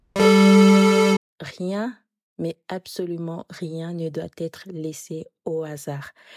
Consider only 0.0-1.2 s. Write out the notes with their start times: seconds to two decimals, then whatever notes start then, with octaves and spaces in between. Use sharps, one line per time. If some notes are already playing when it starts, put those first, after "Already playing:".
0.16 G3 A4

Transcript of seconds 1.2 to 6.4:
Rien, mais absolument rien ne doit être laissé au hasard,